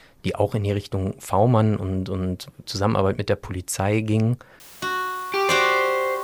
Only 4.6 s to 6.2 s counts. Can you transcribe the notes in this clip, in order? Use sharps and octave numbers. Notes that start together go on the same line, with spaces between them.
F#4
G4
F#4 G4 C5 D5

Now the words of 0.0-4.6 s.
die auch in die Richtung V-Mann und, und Zusammenarbeit mit der Polizei ging